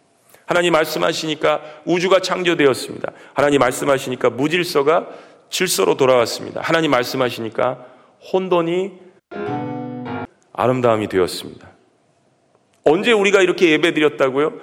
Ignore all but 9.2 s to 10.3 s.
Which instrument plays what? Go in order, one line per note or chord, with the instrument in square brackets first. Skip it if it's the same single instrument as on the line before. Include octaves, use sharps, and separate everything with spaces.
[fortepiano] F2 G#3 F4
[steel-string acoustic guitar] B2 [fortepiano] D3 F#5
[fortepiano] G#1 F#2 A#4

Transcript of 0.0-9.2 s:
하나님 말씀하시니까 우주가 창조되었습니다. 하나님 말씀하시니까 무질서가 질서로 돌아왔습니다. 하나님 말씀하시니까 혼돈이